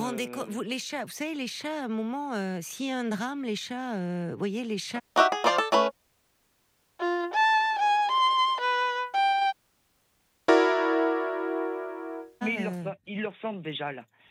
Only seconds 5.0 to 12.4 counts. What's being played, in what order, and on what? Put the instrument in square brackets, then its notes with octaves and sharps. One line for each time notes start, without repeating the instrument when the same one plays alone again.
[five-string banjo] D#4 F#4 G4 E5
G#4
F3 F4 C5 D5 F5
A4
A3 C#4 B4
[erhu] F4
A5
G#5
C6
B4
G5
[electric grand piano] E4 F#4 A#4 D5